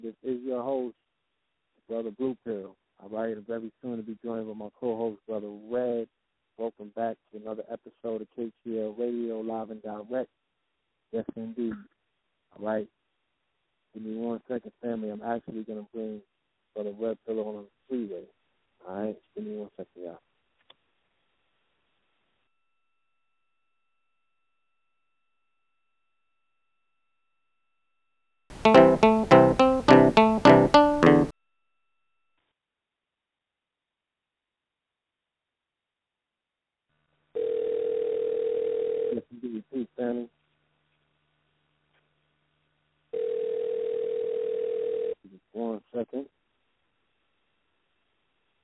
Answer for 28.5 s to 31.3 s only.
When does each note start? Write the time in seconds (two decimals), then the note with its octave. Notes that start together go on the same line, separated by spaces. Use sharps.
28.65 A3
28.74 C2 C3 E3 C4
29.03 A3
29.31 C2 C3 E3 C4
29.59 C4
29.88 C2 C3 E3 D4
30.17 A3
30.45 C2 C3 E3 D4
30.74 D4
31.03 E2 D3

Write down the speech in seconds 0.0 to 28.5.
This is your host, Brother Blue Pill. All right, and very soon to be joined with my co-host, Brother Red. Welcome back to another episode of KTL Radio Live and Direct. Yes, indeed. All right. Give me one second, family. I'm actually going to bring Brother Red Pillow on the freeway. All right. Give me one second, y'all.